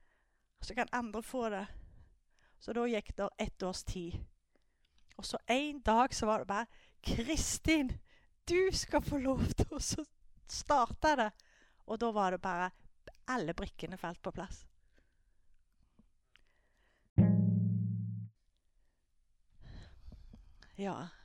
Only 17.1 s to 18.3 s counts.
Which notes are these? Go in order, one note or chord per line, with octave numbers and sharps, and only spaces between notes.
A2 F3 G3 G#3